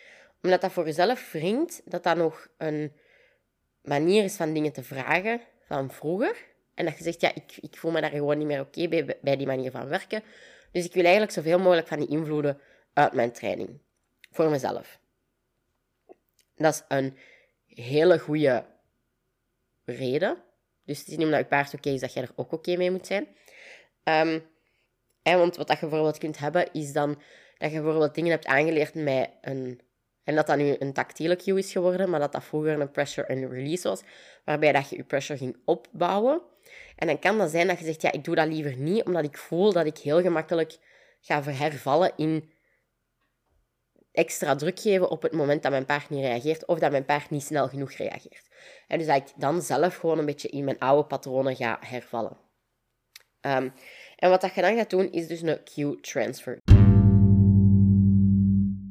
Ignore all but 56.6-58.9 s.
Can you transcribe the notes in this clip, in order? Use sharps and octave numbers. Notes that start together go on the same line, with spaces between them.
A1 G2